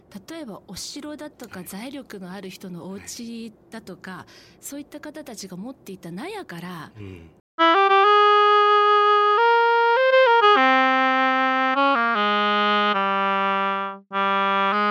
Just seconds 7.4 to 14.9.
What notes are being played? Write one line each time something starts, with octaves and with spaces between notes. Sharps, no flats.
E4
G4
G4
G#4
A#4
C5
C5
A#4
G#4
C4
C#4
A#3
G#3
G3
G3
G#3